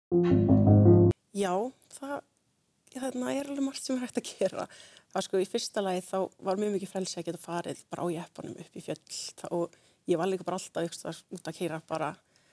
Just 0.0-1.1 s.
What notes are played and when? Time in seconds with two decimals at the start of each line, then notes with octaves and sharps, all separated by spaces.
0.12 F3
0.30 G#1
0.49 G#1
0.67 G#2
0.85 F3